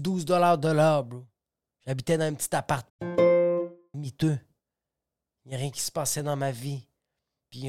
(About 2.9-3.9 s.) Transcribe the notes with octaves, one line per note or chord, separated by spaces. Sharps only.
F3
F3 C5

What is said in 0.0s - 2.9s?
12 de l'heure, bro. J'habitais dans un petit appart